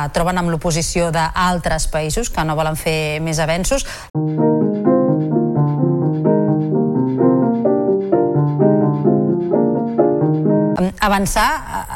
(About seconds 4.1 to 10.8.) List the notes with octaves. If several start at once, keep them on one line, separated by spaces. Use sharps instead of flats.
D#3
A#3 D#4 A#4
G#3
C4 F4 C5
D#3
A#3 F4
D3
F3 C4
D#3
G#3 D#4 A#4
D#3
G3 A#3
C3
F3 C4 F4 A#4
A#3
D4 G4
G3
D4 F4 A#4
D3
G#3 D#4 G4
D3
G#3 C4 F4
F3
A#3 D4 G#4
A#3
D4 F4 G#4
D#3
G#3 D#4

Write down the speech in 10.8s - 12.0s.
Avançar eh,